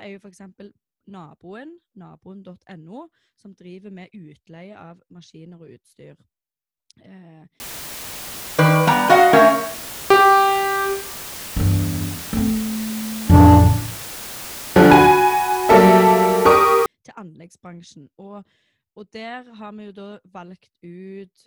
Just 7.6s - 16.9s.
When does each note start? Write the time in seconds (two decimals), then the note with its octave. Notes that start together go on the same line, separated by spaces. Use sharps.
8.58 D#3 B4 D5
8.87 G3 B3 A#5
9.09 F#4 D#5 F5 F#5
9.33 A3 C#4 A#4 C#5 E5
10.10 G4
11.56 E2 G2
12.33 A3 C4
13.30 A1 F2 C#3 D4
14.76 D2 D3 F3 G3
14.90 F#4 G#5 B5
15.69 F#3 G3 A#3 A4 E5
16.45 G4 A#4 C#6 D#6